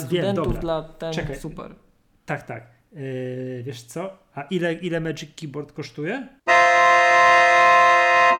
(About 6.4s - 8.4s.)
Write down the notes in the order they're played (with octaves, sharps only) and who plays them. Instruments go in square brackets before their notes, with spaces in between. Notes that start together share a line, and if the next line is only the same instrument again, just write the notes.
[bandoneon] F4 C5 E5 A#5 D#6